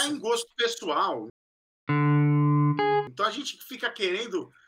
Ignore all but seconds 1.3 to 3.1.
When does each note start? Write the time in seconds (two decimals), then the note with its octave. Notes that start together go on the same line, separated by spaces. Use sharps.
1.89 D3
2.79 G#4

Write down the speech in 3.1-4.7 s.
Então a gente fica querendo